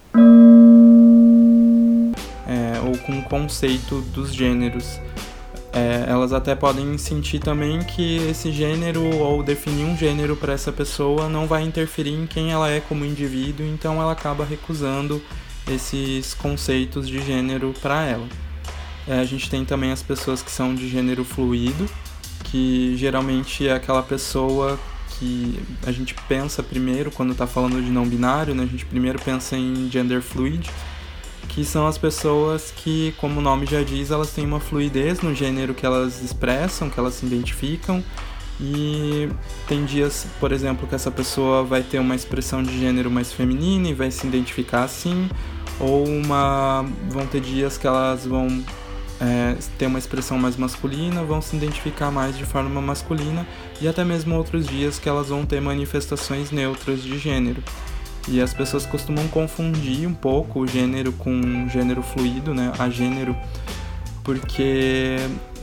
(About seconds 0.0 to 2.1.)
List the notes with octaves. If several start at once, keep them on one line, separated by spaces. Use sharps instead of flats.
A#3 D5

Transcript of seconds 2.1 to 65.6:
é, ou com o conceito dos gêneros é, elas até podem sentir também que esse gênero ou definir um gênero para essa pessoa não vai interferir em quem ela é como indivíduo, então ela acaba recusando esses conceitos de gênero para ela. É, a gente tem também as pessoas que são de gênero fluido, que geralmente é aquela pessoa que a gente pensa primeiro quando está falando de não binário, né? A gente primeiro pensa em gender fluid, que são as pessoas que, como o nome já diz, elas têm uma fluidez no gênero que elas expressam, que elas se identificam. E tem dias, por exemplo, que essa pessoa vai ter uma expressão de gênero mais feminina e vai se identificar assim, ou uma vão ter dias que elas vão é, ter uma expressão mais masculina, vão se identificar mais de forma masculina, e até mesmo outros dias que elas vão ter manifestações neutras de gênero. E as pessoas costumam confundir um pouco o gênero com gênero fluido, né? A gênero, porque